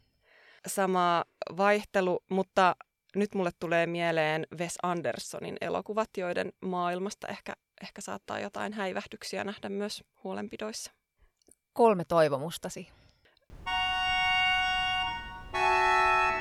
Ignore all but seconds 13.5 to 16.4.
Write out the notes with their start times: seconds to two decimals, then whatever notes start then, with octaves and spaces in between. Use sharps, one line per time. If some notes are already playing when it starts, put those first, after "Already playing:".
13.66 F#5 A#5 C#6
15.54 F#4 E5 G#5 A5 C#6 E6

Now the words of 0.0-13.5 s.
Sama vaihtelu, mutta nyt mulle tulee mieleen Wes Andersonin elokuvat, joiden maailmasta ehkä, ehkä saattaa jotain häivähdyksiä nähdä myös huolenpidoissa. Kolme toivomustasi.